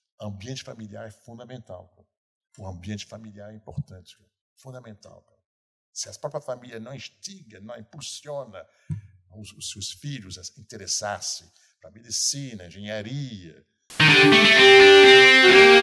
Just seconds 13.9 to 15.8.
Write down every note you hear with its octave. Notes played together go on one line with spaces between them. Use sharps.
D#3
D3 G4
A3
A3
C4 G4
D4
C4
F#4
A3
A#3 G4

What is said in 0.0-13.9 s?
O ambiente familiar é fundamental. O ambiente familiar é importante, fundamental. Se a própria família não instiga, não impulsiona os, os seus filhos a interessar-se para medicina, engenharia,